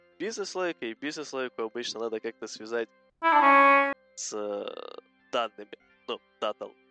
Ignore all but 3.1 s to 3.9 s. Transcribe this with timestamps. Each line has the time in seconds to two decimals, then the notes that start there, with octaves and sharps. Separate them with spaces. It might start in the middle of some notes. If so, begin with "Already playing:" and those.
3.23 E4
3.32 D4
3.42 C#4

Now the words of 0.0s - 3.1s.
бизнес-логикой, и бизнес-логику обычно надо как-то связать